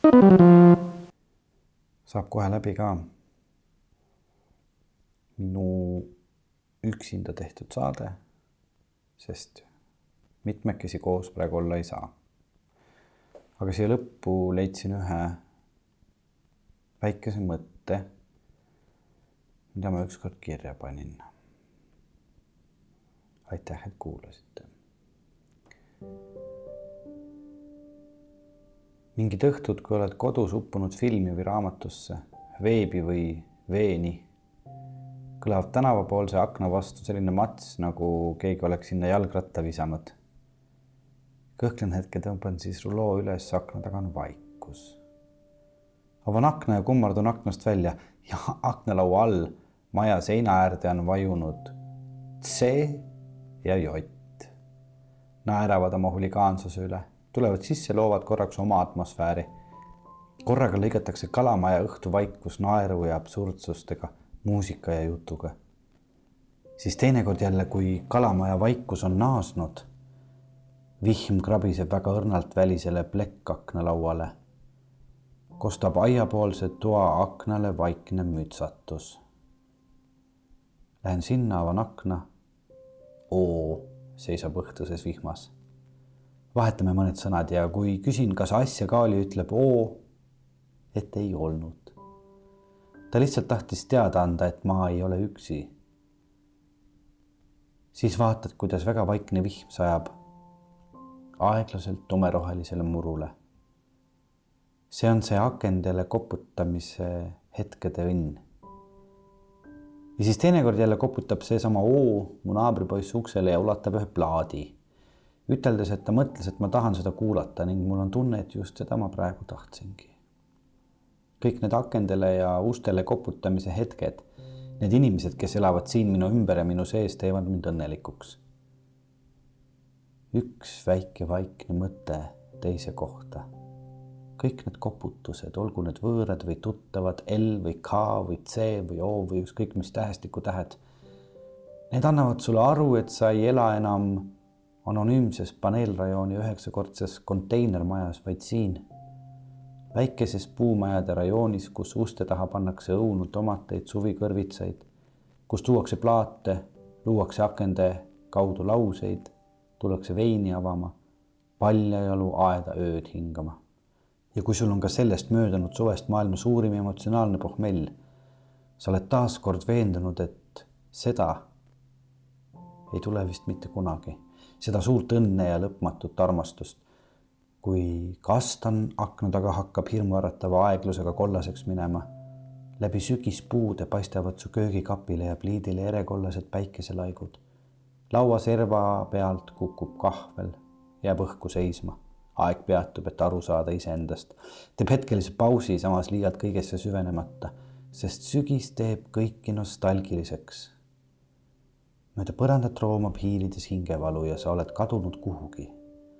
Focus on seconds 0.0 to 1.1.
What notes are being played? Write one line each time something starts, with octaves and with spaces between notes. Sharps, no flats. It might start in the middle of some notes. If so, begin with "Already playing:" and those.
D#4
B3
G3
F#3
F3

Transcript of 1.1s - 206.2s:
saab kohe läbi ka. minu üksinda tehtud saade, sest mitmekesi koos praegu olla ei saa. aga siia lõppu leidsin ühe väikese mõtte, mida ma ükskord kirja panin aitäh, et kuulasite. mingid õhtud, kui oled kodus uppunud filmi või raamatusse, veebi või veeni, kõlab tänavapoolse akna vastu selline mats, nagu keegi oleks sinna jalgratta visanud. kõhklen hetke, tõmban siis ruloo üles, akna taga on vaikus. avan akna ja kummardun aknast välja ja aknalaua all maja seina äärde on vajunud C ja jott. naeravad oma huligaansuse üle, tulevad sisse, loovad korraks oma atmosfääri. korraga lõigatakse kalamaja õhtu vaikus naeru ja absurdsustega, muusika ja jutuga. siis teinekord jälle, kui kalamaja vaikus on naasnud, vihm krabiseb väga õrnalt välisele plekkaknalauale. kostab aiapoolse toa aknale vaikne mütsatus. Lähen sinna, avan akna O seisab õhtuses vihmas. vahetame mõned sõnad ja kui küsin, kas asja ka oli, ütleb O, et ei olnud. ta lihtsalt tahtis teada anda, et ma ei ole üksi. siis vaatad, kuidas väga vaikne vihm sajab aeglaselt tumerohelisele murule. see on see akendele koputamise hetkede õnn ja siis teinekord jälle koputab seesama oo mu naabripoiss uksele ja ulatab ühe plaadi, üteldes, et ta mõtles, et ma tahan seda kuulata ning mul on tunne, et just seda ma praegu tahtsingi. kõik need akendele ja ustele koputamise hetked, need inimesed, kes elavad siin minu ümber ja minu sees, teevad mind õnnelikuks. üks väike vaikne mõte teise kohta kõik need koputused, olgu need võõrad või tuttavad, L või K või C või O või ükskõik mis tähestikutähed. Need annavad sulle aru, et sa ei ela enam anonüümses paneelrajooni üheksakordses konteinermajas, vaid siin väikeses puumajade rajoonis, kus uste taha pannakse õunu, tomateid, suvikõrvitsaid, kus tuuakse plaate, luuakse akende kaudu lauseid, tullakse veini avama, paljajalu aeda ööd hingama ja kui sul on ka sellest möödunud suvest maailma suurim emotsionaalne pohmell, sa oled taas kord veendunud, et seda ei tule vist mitte kunagi, seda suurt õnne ja lõpmatut armastust. kui kastan akna taga hakkab hirmuäratava aeglusega kollaseks minema, läbi sügispuude paistavad su köögikapile ja pliidile erekollased päikeselaigud. lauaserva pealt kukub kahvel, jääb õhku seisma aeg peatub, et aru saada iseendast. teeb hetkelise pausi, samas liialt kõigesse süvenemata, sest sügis teeb kõiki nostalgiliseks. mööda põrandat roomab hiilides hingevalu ja sa oled kadunud kuhugi.